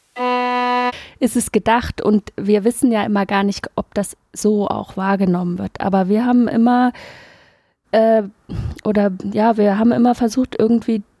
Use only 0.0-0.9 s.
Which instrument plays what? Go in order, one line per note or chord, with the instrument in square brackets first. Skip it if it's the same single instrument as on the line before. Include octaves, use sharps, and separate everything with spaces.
[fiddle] B3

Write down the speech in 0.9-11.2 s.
ist es gedacht und wir wissen ja immer gar nicht, ob das so auch wahrgenommen wird. Aber wir haben immer äh, oder ja, wir haben immer versucht, irgendwie